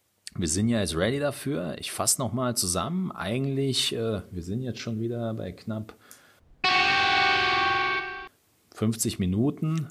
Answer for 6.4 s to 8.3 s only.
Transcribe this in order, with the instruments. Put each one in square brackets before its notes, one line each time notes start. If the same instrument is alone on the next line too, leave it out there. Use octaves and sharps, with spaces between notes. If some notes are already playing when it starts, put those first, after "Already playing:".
[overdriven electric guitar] F#4 G4